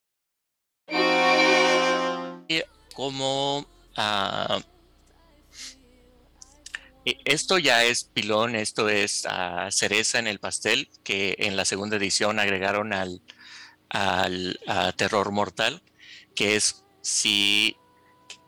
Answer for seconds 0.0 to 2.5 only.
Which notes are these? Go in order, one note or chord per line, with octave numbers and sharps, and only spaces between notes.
F3 C4 D#4 F#4 D7